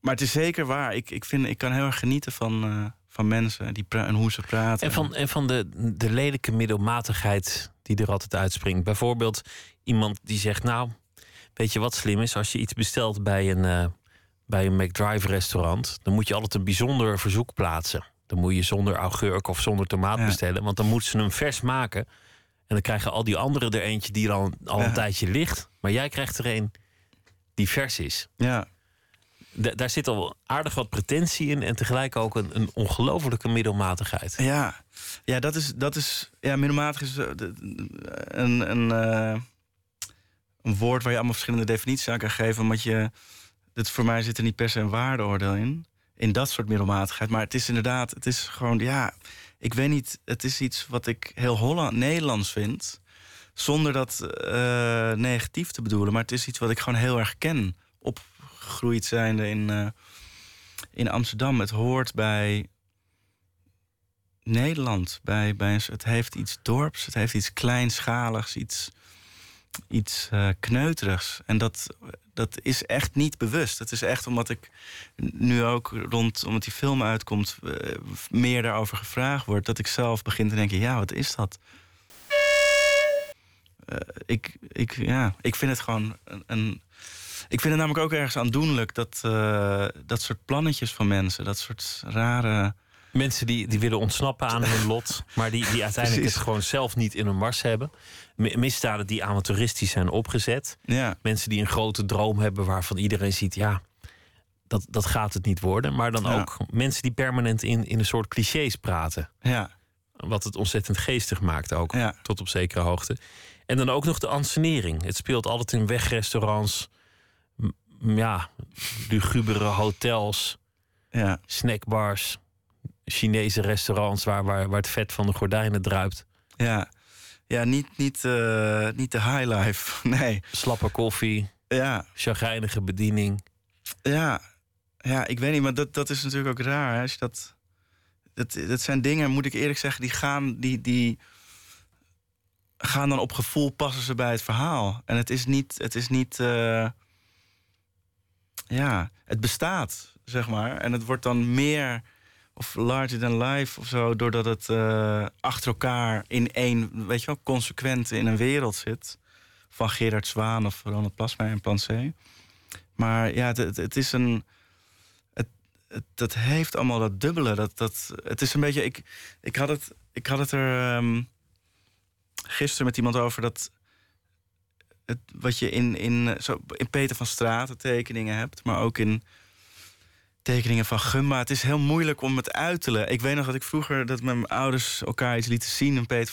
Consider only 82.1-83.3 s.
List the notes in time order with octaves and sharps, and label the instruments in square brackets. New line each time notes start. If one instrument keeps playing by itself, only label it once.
[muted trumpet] C#5 [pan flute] D5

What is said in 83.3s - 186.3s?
eh, ik, ik, ja, ik vind het gewoon een, een. Ik vind het namelijk ook ergens aandoenlijk dat dat soort plannetjes van mensen, dat soort rare. Mensen die, die willen ontsnappen aan hun lot, maar die, die uiteindelijk Precies. het gewoon zelf niet in hun mars hebben. Mi- Misdaden die amateuristisch zijn opgezet. Ja, Mensen die een grote droom hebben waarvan iedereen ziet, ja, dat, dat gaat het niet worden. Maar dan Ja. ook mensen die permanent in, in een soort clichés praten. ja, Wat het ontzettend geestig maakt ook, Ja. tot op zekere hoogte. En dan ook nog de ansenering. Het speelt altijd in wegrestaurants, ja, lugubere hotels, ja, snackbars, Chinese restaurants waar, waar, waar het vet van de gordijnen druipt. ja. Ja, niet, niet, eh, niet de high life. Nee. Slappe koffie, Ja, chagrijnige bediening. ja. Ja, ik weet niet, maar dat, dat is natuurlijk ook raar. Hè? Als je dat, dat, dat zijn dingen, moet ik eerlijk zeggen, die gaan, die, die gaan dan op gevoel passen ze bij het verhaal. En het is niet, het is niet, eh, ja, het bestaat, zeg maar. En het wordt dan meer of larger than life of zo, doordat het eh, achter elkaar in één, weet je wel, consequent in een wereld zit. Van Gerard Zwaan of Ronald Plasma en Plan C. Maar ja, het, het, is een. Het, het, dat heeft allemaal dat dubbele. Dat, dat, het is een beetje. Ik, ik, had, het, ik had het er ehm, gisteren met iemand over dat. Het, wat je in, in, zo, in Peter van Straten tekeningen hebt, maar ook in tekeningen van Gumma. Het is heel moeilijk om het uit te leggen. Ik weet nog dat ik vroeger dat mijn ouders elkaar iets lieten zien in Peter